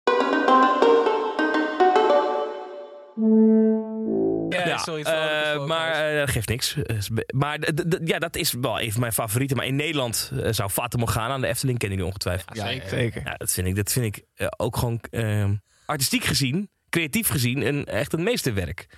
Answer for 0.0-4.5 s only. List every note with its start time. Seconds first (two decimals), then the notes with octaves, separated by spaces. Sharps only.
0.07 B4
0.20 C#4
0.33 D#4
0.48 C4
0.63 D4
0.82 A#4
1.06 A4
1.39 D#4
1.54 D#4
1.80 F#4
1.96 A4
2.10 D5
3.18 A3
4.06 A1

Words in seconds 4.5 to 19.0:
Ja, Ja, sorry eh, maar eh, dat geeft niks. Eh, Maar ja, dat is wel een van mijn favorieten. Maar in Nederland eh, zou Fata Morgana aan de Efteling kennen jullie ongetwijfeld. Ja, zeker. Zeker. Ja, dat vind ik, dat vind ik eh, ook gewoon eh, artistiek gezien, creatief gezien, een, echt een meesterwerk.